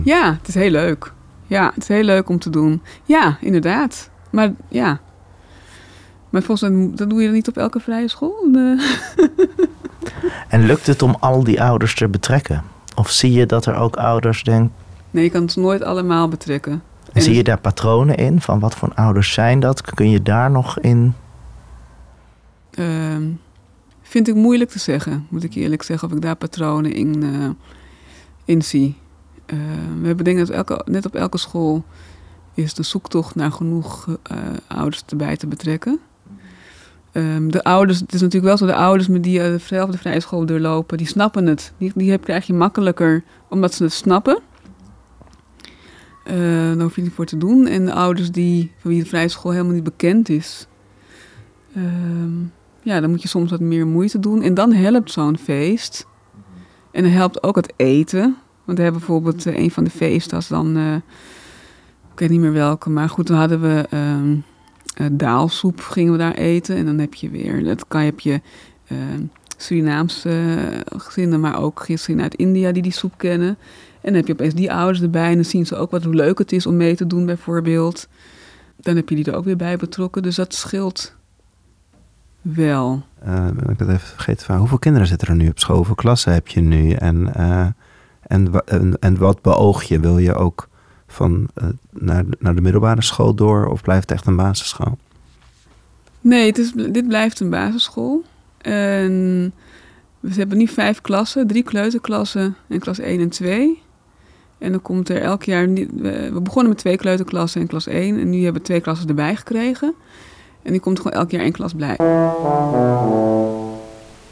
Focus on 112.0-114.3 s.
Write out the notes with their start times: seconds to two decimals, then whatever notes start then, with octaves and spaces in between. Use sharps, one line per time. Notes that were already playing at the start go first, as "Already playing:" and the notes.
Already playing: E3
112.43 D3
112.72 B2
113.01 A2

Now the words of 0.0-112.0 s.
Ja, ja, het is heel leuk. Ja, het is heel leuk om te doen. Ja, inderdaad. Maar ja. Maar volgens mij, dat doe je niet op elke vrije school. en lukt het om al die ouders te betrekken? Of zie je dat er ook ouders denken... Nee, je kan het nooit allemaal betrekken. En zie je daar patronen in? Van wat voor ouders zijn dat? Kun je daar nog in? Uh, vind ik moeilijk te zeggen, moet ik eerlijk zeggen, of ik daar patronen in, uh, in zie. Uh, we hebben dingen dat elke, net op elke school is de zoektocht naar genoeg uh, ouders erbij te betrekken. Um, de ouders, het is natuurlijk wel zo, de ouders met die uh, zelf de vrije doorlopen, die snappen het. Die, die krijg je makkelijker omdat ze het snappen. Uh, daar hoef je niet voor te doen. En de ouders die, van wie de vrije school helemaal niet bekend is. Uh, ja, dan moet je soms wat meer moeite doen. En dan helpt zo'n feest. En dan helpt ook het eten. Want we hebben bijvoorbeeld uh, een van de feesten, als dan, ik weet niet meer welke, maar goed, dan hadden we uh, daalsoep, gingen we daar eten. En dan heb je weer, dat kan, je ehm, Surinaamse gezinnen, maar ook gezinnen uit India die die soep kennen. En dan heb je opeens die ouders erbij en dan zien ze ook wat hoe leuk het is om mee te doen bijvoorbeeld. Dan heb je die er ook weer bij betrokken, dus dat scheelt wel. Uh, ben ik het even vergeten van, hoeveel kinderen zitten er nu op school? Hoeveel klassen heb je nu? En, en, en, en, wat beoog je? Wil je ook van uh, naar, naar de middelbare school door of blijft het echt een basisschool? Nee, het is, dit blijft een basisschool. En we hebben nu vijf klassen, drie kleuterklassen en klas 1 en 2. En dan komt er elk jaar. We begonnen met twee kleuterklassen in klas 1. En nu hebben we twee klassen erbij gekregen. En die komt gewoon elk jaar één klas bij.